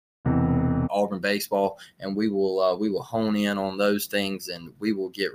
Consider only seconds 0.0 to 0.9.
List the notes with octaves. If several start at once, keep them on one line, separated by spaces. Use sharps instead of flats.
E1 E2 C3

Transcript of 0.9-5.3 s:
Auburn baseball, and we will uh, we will hone in on those things, and we will get